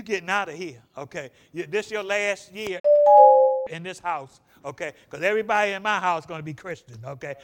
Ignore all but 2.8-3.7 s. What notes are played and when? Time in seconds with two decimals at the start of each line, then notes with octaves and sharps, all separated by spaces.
2.84 D5
2.95 D5
3.06 G#5
3.17 C5